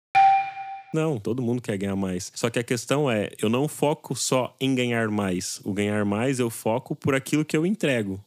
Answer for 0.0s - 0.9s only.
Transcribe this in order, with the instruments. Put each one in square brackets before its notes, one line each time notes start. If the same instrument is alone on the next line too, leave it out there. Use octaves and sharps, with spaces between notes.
[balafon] G5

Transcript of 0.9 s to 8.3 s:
Não, todo mundo quer ganhar mais. Só que a questão é, eu não foco só em ganhar mais. O ganhar mais eu foco por aquilo que eu entrego.